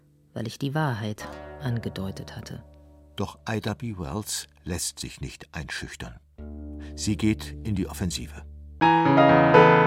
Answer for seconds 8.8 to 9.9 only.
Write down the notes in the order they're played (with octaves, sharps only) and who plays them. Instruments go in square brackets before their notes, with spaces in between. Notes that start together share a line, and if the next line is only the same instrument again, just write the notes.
[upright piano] E3 G#5 A#5
C#3
D#5 F5
E2
E2 A4 B4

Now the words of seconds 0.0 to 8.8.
weil ich die Wahrheit angedeutet hatte. Doch Ida B. Wells lässt sich nicht einschüchtern. Sie geht in die Offensive.